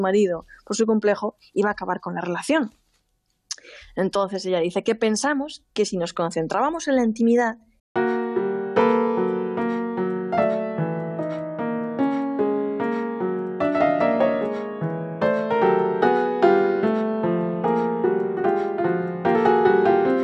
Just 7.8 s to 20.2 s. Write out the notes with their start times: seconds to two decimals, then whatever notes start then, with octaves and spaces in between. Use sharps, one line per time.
7.96 A#3 F#4
8.36 G3
8.76 A#3 A4 B4
9.17 F#3
9.57 A#3
9.97 F#3
10.32 F5
10.38 A3 D5 E5
10.78 E3
11.19 D#4
11.59 A#3
11.99 C#4
12.39 G#3
12.80 A#3
13.20 F#3
13.60 D4 D5 E5
13.75 E5
13.81 D#5 F5
14.00 A#3 D5 E5
14.20 C#5 D#5
14.41 G#3
14.81 E3
15.21 A3 C5 D5
15.50 A#4
15.61 F#3 G4 A4
16.02 B3 F#4 G#4
16.42 G3 F4 G4
16.83 A3
17.23 F3
17.64 A#3 G#4 A#4
18.04 G3 F#4
18.37 F#4
18.44 G#3 F4 G4
18.78 F4
18.84 F3 F#4
19.25 A#3 F4 G4
19.35 A4
19.45 F#4 G#4
19.65 G3 F#4
19.85 F4 G4
20.05 C4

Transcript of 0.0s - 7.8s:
marido por su complejo iba a acabar con la relación. Entonces ella dice que pensamos que si nos concentrábamos en la intimidad